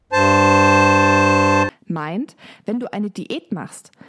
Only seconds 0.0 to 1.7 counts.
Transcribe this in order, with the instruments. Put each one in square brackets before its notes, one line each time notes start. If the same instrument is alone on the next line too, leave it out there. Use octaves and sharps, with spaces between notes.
[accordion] G2 C5 A5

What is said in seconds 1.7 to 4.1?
meint, wenn du eine Diät machst,